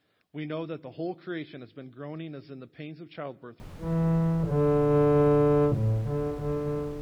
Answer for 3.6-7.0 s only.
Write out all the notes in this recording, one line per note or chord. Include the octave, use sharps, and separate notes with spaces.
E3
D3
A2
D3
D3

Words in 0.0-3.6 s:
We know that the whole creation has been groaning as in the pains of childbirth